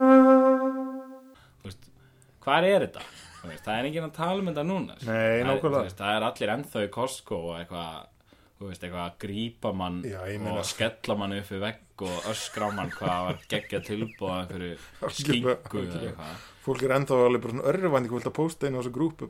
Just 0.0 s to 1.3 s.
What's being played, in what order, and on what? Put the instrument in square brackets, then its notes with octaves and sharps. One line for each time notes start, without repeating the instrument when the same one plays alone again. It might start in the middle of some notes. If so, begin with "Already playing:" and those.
Already playing: [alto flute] C4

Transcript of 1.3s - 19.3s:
þú veist, hvað er þetta? Veist, það er enginn að tala um þetta núna Nei, Það er- veist, það er allir ennþá í Costco og eitthvað eitthvað að grípa mann Já, og skella mann upp við vegg og öskra mann hvað var geggja tilbúið einhverju skingu fólk er ennþá alveg bara svona örvandi hvað vilt að posta inn á þessu grúpu